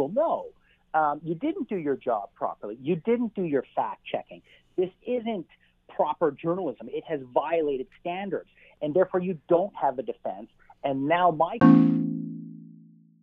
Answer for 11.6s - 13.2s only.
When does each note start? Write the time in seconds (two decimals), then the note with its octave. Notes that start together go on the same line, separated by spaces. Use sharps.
11.61 E3 A3 B3 C#4 E4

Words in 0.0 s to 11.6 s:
well, no, um, you didn't do your job properly. You didn't do your fact checking. This isn't proper journalism. It has violated standards, and therefore you don't have a defense. And now my